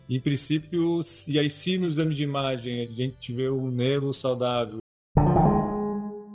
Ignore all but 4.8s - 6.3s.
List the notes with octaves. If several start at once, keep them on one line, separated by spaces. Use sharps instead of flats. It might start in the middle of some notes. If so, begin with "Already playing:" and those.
D3
F3
D#3
G#3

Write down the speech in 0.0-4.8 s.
Em princípio, e aí se no exame de imagem a gente vê um nervo saudável,